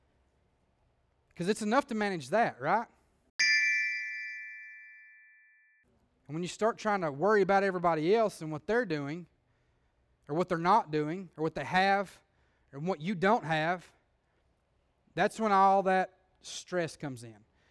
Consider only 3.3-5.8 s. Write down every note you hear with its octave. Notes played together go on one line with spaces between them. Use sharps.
A6 B6 C7 D7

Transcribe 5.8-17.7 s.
And when you start trying to worry about everybody else and what they're doing, or what they're not doing, or what they have, or what you don't have, that's when all that stress comes in.